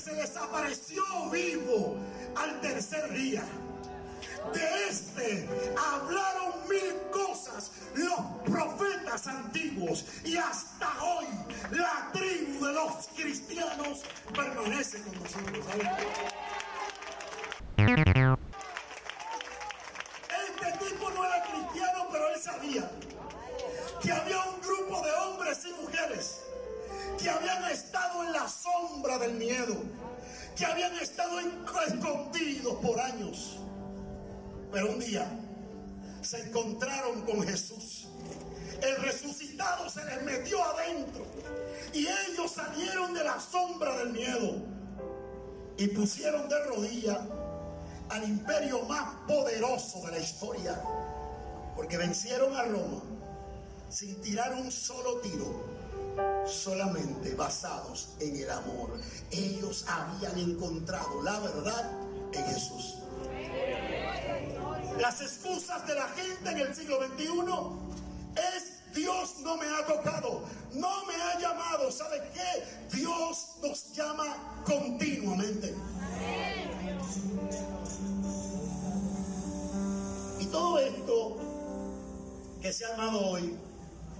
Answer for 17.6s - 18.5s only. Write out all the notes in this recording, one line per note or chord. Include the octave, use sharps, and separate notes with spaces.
G#2
B3
D#3
F#2
C3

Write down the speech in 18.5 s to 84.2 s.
Este tipo no era cristiano, pero él sabía que había un grupo de hombres y mujeres que habían estado en la sombra del miedo, que habían estado escondidos por años. Pero un día se encontraron con Jesús. El resucitado se les metió adentro y ellos salieron de la sombra del miedo y pusieron de rodilla al imperio más poderoso de la historia, porque vencieron a Roma sin tirar un solo tiro, solamente basados en el amor. Ellos habían encontrado la verdad en Jesús. Las excusas de la gente en el siglo XXI es Dios no me ha tocado, no me ha llamado. ¿Sabe qué? Dios nos llama continuamente. Y todo esto que se ha armado hoy